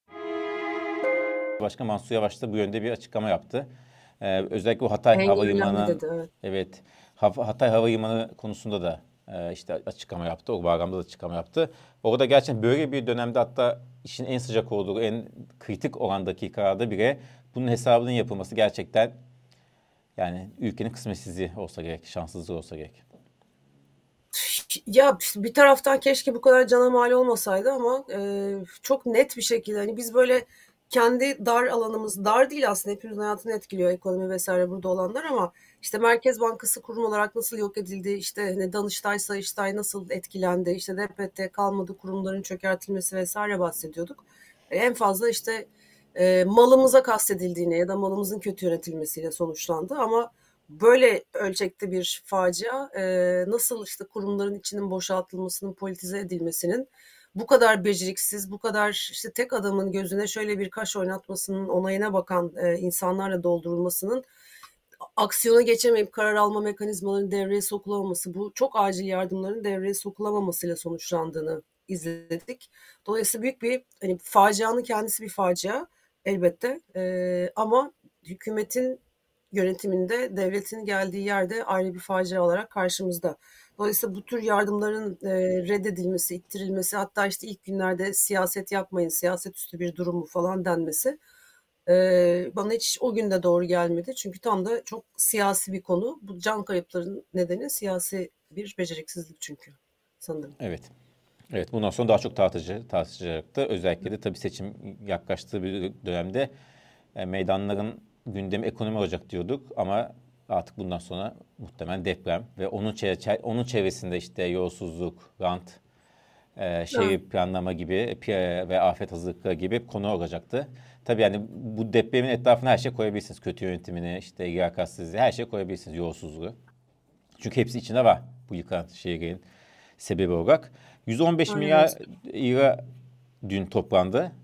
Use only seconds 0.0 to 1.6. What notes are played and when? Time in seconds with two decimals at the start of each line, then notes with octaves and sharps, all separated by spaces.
0.11 E4 F4 G#4
1.03 D#4 C5 C7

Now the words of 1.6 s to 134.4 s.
Başkanı Mansur Yavaş da bu yönde bir açıklama yaptı. Ee, özellikle o Hatay en Havalimanı evet. evet Hatay Havalimanı konusunda da e, işte açıklama yaptı. O bağlamda da açıklama yaptı. Orada gerçekten böyle bir dönemde hatta işin en sıcak olduğu, en kritik olan dakikalarda bile bunun hesabının yapılması gerçekten yani ülkenin kısmetsizliği olsa gerek, şanssızlığı olsa gerek. Ya bir taraftan keşke bu kadar cana mal olmasaydı ama e, çok net bir şekilde hani biz böyle kendi dar alanımız dar değil aslında. Hepimizin hayatını etkiliyor ekonomi vesaire burada olanlar ama işte Merkez Bankası kurum olarak nasıl yok edildi? İşte hani Danıştay Sayıştay nasıl etkilendi? İşte DPT kalmadı kurumların çökertilmesi vesaire bahsediyorduk. En fazla işte e, malımıza kastedildiğine ya da malımızın kötü yönetilmesiyle sonuçlandı ama böyle ölçekte bir facia e, nasıl işte kurumların içinin boşaltılmasının politize edilmesinin bu kadar beceriksiz, bu kadar işte tek adamın gözüne şöyle bir kaş oynatmasının onayına bakan e, insanlarla doldurulmasının aksiyona geçemeyip karar alma mekanizmalarının devreye sokulamaması, bu çok acil yardımların devreye sokulamamasıyla sonuçlandığını izledik. Dolayısıyla büyük bir hani facianın kendisi bir facia elbette e, ama hükümetin yönetiminde devletin geldiği yerde ayrı bir facia olarak karşımızda. Dolayısıyla bu tür yardımların e, reddedilmesi, ittirilmesi hatta işte ilk günlerde siyaset yapmayın, siyaset üstü bir durumu falan denmesi e, bana hiç o günde doğru gelmedi. Çünkü tam da çok siyasi bir konu. Bu can kayıplarının nedeni siyasi bir beceriksizlik çünkü sanırım. Evet. Evet bundan sonra daha çok tartışacak, tartışacaktı. Özellikle de tabii seçim yaklaştığı bir dönemde e, meydanların gündemi ekonomi olacak diyorduk ama artık bundan sonra muhtemelen deprem ve onun çevre, onun çevresinde işte yolsuzluk, rant, e, şehir planlama gibi ve afet hazırlıkları gibi konu olacaktı. Tabii yani bu depremin etrafına her şey koyabilirsiniz. Kötü yönetimini, işte liyakatsizliği her şey koyabilirsiniz. Yolsuzluğu. Çünkü hepsi içinde var bu yıkan şehrin sebebi olarak. 115 Aynen. milyar lira dün toplandı.